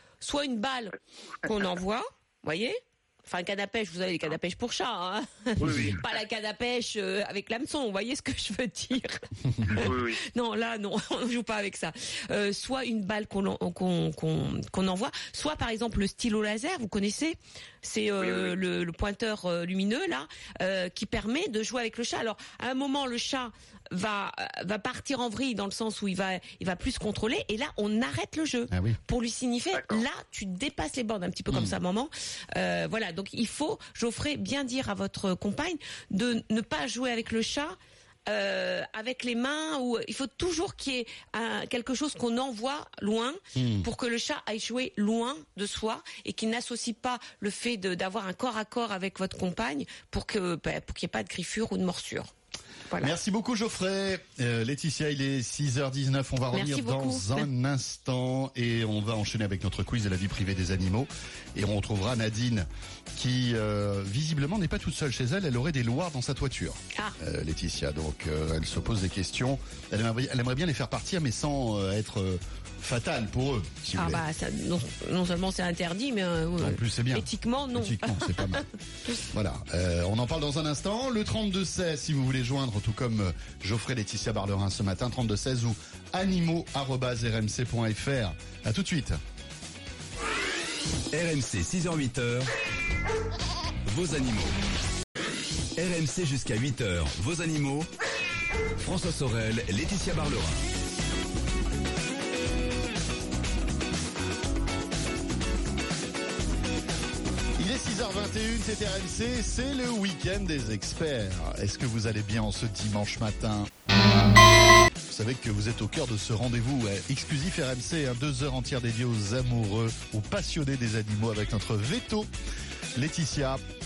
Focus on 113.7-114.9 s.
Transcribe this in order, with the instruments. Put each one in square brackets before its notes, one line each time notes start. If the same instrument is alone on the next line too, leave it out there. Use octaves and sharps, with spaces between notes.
[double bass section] A1 G#3 [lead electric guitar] G2
[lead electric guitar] E4 F4 [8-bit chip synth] C6 B6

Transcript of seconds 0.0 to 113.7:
soit une balle qu'on envoie, voyez. Enfin, canne à pêche, vous avez les cannes à pêche pour chat, hein Oui, oui. pas la canne à pêche euh, avec l'hameçon. Vous voyez ce que je veux dire Oui, oui. Non, là, non, on ne joue pas avec ça. Euh, soit une balle qu'on envoie, soit par exemple le stylo laser. Vous connaissez C'est euh, Oui, oui, oui. Le, le pointeur euh, lumineux là, euh, qui permet de jouer avec le chat. Alors, à un moment, le chat va euh, va partir en vrille dans le sens où il va il va plus se contrôler, et là, on arrête le jeu Ah oui. pour lui signifier là tu dépasses les bornes un petit peu comme ça maman euh, voilà donc il faut Geoffrey bien dire à votre compagne de ne pas jouer avec le chat euh, avec les mains ou il faut toujours qu'il y ait un- quelque chose qu'on envoie loin pour que le chat aille jouer loin de soi et qu'il n'associe pas le fait d'avoir un corps à corps avec votre compagne pour que bah, pour qu'il n'y ait pas de griffure ou de morsure voilà Merci beaucoup Geoffrey. Euh, Laetitia, il est 6h19. On va revenir dans un instant et on va enchaîner avec notre quiz de la vie privée des animaux. Et on retrouvera Nadine qui euh, visiblement n'est pas toute seule chez elle. Elle aurait des loirs dans sa toiture. Ah. Euh, Laetitia, donc euh, elle se pose des questions. Elle aimerait, elle aimerait bien les faire partir mais sans être euh, fatale pour eux, si ah bah ça, non, non seulement c'est interdit mais euh, En plus, c'est bien. éthiquement non Éthiquement, c'est pas mal. voilà, euh, on en parle dans un instant. Le 32-16, si vous voulez joindre, tout comme euh, Geoffrey Laetitia Barlerin ce matin, 32-16 ou animaux.rmc.fr. À tout de suite. RMC 6h-8h, vos animaux. RMC jusqu'à 8h, vos animaux. François Sorel, Laetitia Barlerin. 6h21, c'est RMC, c'est le week-end des experts. Est-ce que vous allez bien en ce dimanche matin?